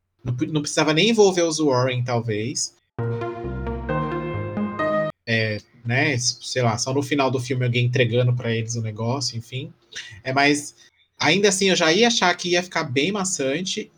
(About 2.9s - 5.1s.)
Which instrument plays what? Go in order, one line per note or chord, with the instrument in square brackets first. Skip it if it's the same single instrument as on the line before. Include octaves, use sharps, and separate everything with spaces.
[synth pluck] A#2 [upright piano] A#4
[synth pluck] F4
C2
A#3
[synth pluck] D#3 [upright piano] C5
[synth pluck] F4
G#2
G#3
[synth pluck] D#3 [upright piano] D#5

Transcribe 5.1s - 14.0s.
É, né, sei lá, só no final do filme alguém entregando para eles o negócio, enfim. É, mas ainda assim eu já ia achar que ia ficar bem maçante.